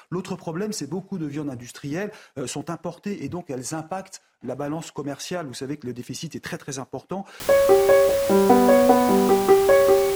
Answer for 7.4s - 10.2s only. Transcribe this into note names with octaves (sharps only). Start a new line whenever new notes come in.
C#5
G4
C#5
C#5
G3
B3
C#5
B3
G3
G4
G4
C#5
G4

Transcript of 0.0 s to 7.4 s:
L'autre problème, c'est beaucoup de viandes industrielles euh, sont importées et donc elles impactent la balance commerciale. Vous savez que le déficit est très très important